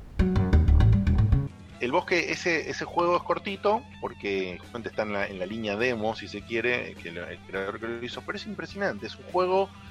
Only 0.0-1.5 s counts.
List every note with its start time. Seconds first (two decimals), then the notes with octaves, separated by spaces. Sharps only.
0.19 F#3
0.36 F#2
0.53 D#2
0.68 D1
0.80 A1
0.92 G3
1.07 D#1
1.18 A2
1.32 C#3